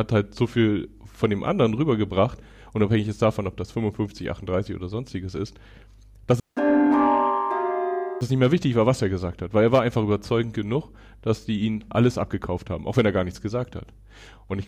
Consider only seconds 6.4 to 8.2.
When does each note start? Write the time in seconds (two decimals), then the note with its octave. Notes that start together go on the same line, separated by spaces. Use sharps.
6.57 B3 C4 D4 G4 D5 A5
6.91 D#5 G#5 A#5 C6 D6
7.50 F#4 G4 D#5 F5